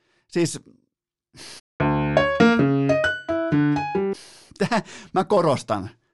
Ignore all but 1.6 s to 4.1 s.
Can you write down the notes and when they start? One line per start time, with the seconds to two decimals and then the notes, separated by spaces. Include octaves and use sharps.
1.80 D2
2.17 C#5
2.40 A#3
2.59 C#3
2.89 D#5
3.04 F#6
3.29 E4
3.52 D3
3.76 G#5
3.95 G3